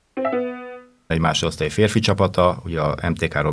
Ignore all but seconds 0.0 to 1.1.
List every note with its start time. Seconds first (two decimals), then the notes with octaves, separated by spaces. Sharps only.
0.17 C4
0.25 E5
0.32 B3